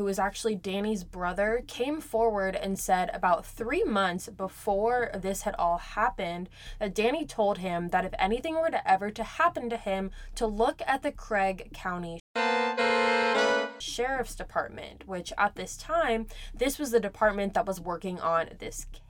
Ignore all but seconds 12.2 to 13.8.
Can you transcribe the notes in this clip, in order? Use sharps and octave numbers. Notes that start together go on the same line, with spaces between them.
A#3 B3 B4 C5 A5
A#3 A4 B4 C5
A3 A#3 C#4 B4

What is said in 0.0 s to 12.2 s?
was actually Danny's brother, came forward and said about three months before this had all happened that Danny told him that if anything were to ever to happen to him, to look at the Craig County